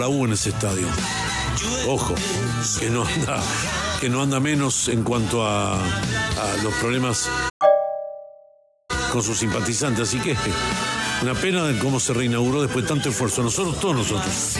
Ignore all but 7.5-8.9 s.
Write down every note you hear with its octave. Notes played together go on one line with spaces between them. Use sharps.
D5 D#5 G5 D6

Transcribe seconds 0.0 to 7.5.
la U en ese estadio. Ojo, que no anda, que no anda menos en cuanto a, a los problemas